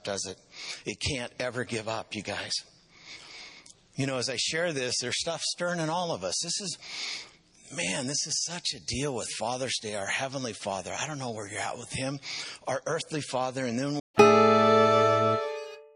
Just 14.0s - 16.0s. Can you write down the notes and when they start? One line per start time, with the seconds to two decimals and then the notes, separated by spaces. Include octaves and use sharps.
14.19 A2 A3 G#4 A4 D5 E5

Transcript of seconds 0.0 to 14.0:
does it? It can't ever give up, you guys. You know, as I share this, there's stuff stirring in all of us. This is, man, this is such a deal with Father's Day, our Heavenly Father. I don't know where you're at with Him, our earthly Father, and then